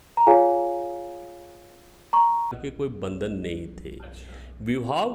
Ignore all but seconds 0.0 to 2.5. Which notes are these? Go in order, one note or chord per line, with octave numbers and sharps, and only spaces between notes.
A#5
F4 G#4 C#5 F5 G#5
A#5 C#6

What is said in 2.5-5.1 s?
के कोई बंधन नहीं थे। अच्छा। विवाह